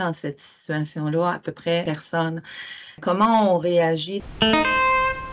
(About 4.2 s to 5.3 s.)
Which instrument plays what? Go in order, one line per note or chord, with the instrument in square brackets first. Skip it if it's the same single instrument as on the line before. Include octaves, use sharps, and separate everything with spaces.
[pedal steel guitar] A3
D#4
C5